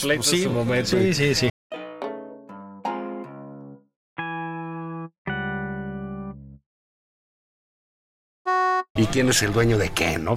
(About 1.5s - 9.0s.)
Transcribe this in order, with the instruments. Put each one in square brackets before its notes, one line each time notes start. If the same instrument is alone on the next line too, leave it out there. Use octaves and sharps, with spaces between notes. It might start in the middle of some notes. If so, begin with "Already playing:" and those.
[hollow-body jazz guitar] D#4 B4 D#5
[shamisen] C#3 A3
[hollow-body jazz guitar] G2
[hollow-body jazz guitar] G#3 C4 F4 [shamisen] G#5 A#5
[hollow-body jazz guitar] C#2
[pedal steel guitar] E3 G#5
[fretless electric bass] C#2 [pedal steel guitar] G3 F#5
[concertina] F#4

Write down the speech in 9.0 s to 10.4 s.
¿Y quién es el dueño de qué, no?